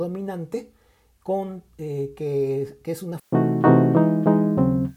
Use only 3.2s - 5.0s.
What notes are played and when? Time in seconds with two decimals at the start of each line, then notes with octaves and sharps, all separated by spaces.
3.32 C3 E3 A3 D#4 F#4
3.64 C3 E3 A3 D#4 F#4
3.95 E3 G#3 D#4
4.26 E3 G#3 D#4
4.57 D#2 C#3 F#3 C4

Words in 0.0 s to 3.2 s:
dominante, con, que, que, es una